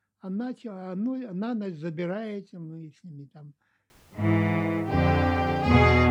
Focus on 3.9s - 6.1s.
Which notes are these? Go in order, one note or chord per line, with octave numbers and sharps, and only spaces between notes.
G#2 E3
F2 D3 G4
E2 B2 G#4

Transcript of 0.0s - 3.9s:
А, начал, а ну, на ночь забираете, мы с ними там.